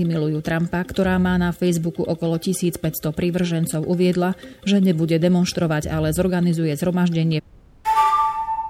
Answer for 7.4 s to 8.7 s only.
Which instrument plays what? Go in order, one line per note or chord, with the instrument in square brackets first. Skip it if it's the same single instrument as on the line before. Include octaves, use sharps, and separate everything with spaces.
[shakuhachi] A5
D6
D6
A5